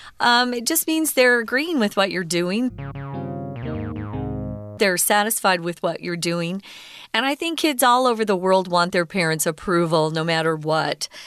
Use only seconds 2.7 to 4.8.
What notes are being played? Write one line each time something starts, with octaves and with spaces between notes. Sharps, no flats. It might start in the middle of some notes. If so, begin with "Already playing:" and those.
Already playing: G#1 G#2 F3
C#3
C#3
G2 D#3 G3 C4 F4
A#2
D#2 C3 D#3 A#3 D#4
G2
G#2
G#2
C2 C3 D#3 G#3 C4